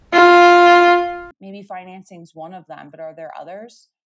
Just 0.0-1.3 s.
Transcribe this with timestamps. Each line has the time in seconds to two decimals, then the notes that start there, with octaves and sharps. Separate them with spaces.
0.14 F4